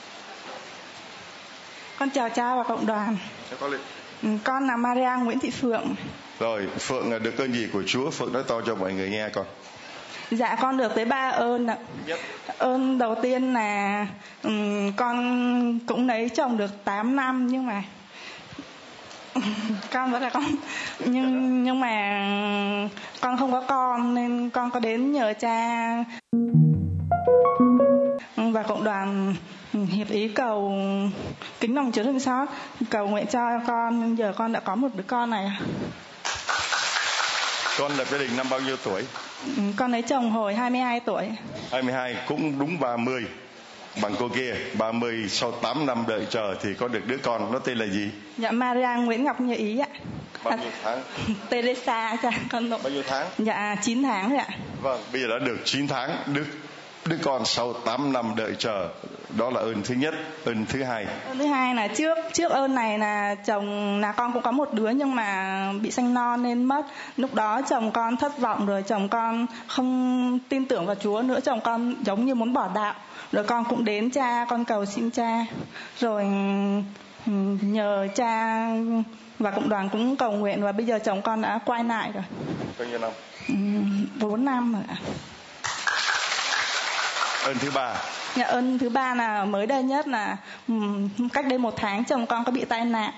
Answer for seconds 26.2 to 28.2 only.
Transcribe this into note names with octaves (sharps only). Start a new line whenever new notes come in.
A#3
D#3
F#2
F5
B4
C#6
B3
C#5